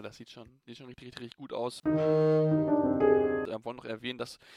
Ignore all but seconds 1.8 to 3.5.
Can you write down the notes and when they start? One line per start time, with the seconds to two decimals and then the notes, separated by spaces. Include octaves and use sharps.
1.86 D#3 D#4
2.51 D#4
2.68 D4
2.83 C4
3.00 G#4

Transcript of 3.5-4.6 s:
Ähm, wollen noch erwähnen, dass